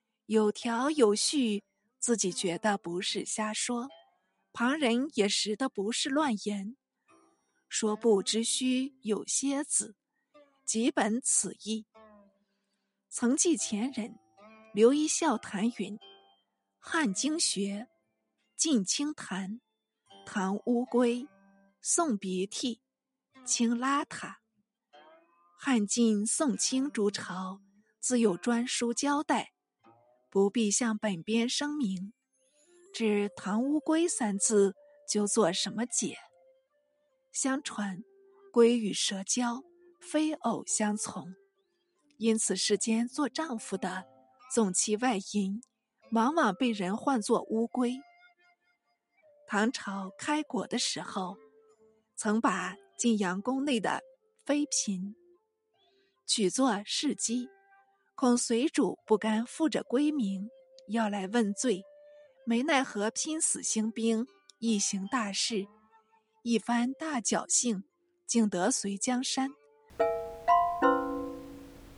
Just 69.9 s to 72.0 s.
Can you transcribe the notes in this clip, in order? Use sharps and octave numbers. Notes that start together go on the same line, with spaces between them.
A#4 E5 G#5
F5 B5 C6
C#4 E4 B4 C5 C6 E6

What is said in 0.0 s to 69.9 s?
有条有序，自己觉得不是瞎说，旁人也识得不是乱言。说不知虚有些子，即本此意。曾记前人刘一笑谈云：汉经学，晋清谈，唐乌龟，送鼻涕，清邋遢。汉晋宋清诸朝自有专书交代，不必向本编声明。指“唐乌龟”三字，就做什么解？相传，龟与蛇交，非偶相从，因此世间做丈夫的纵其外淫，往往被人唤作乌龟。唐朝开国的时候，曾把晋阳宫内的妃嫔。取作事机，恐随主不甘负着归名，要来问罪，没奈何拼死兴兵，一行大事，一番大侥幸，竟得随江山，